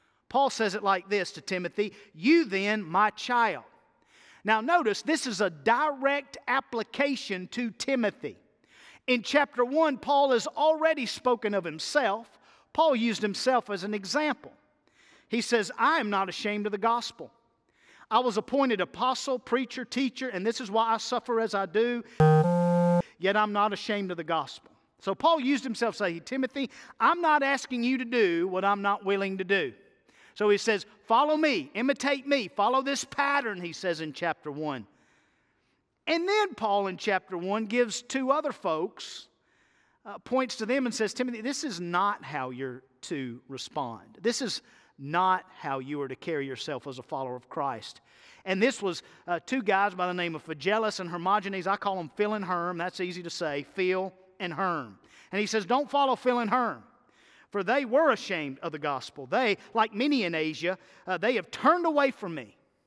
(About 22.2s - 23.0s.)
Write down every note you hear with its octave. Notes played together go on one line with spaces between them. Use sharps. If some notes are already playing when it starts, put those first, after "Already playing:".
Already playing: D#3
F3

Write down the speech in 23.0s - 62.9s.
yet I'm not ashamed of the gospel. So Paul used himself say, Timothy, I'm not asking you to do what I'm not willing to do. So he says, Follow me, imitate me, follow this pattern, he says in chapter 1. And then Paul in chapter 1 gives two other folks, uh, points to them and says, Timothy, this is not how you're to respond. This is not how you are to carry yourself as a follower of Christ. And this was uh, two guys by the name of Phygellus and Hermogenes. I call them Phil and Herm. That's easy to say, Phil and Herm. And he says, Don't follow Phil and Herm for they were ashamed of the gospel. They, like many in Asia, uh, they have turned away from me.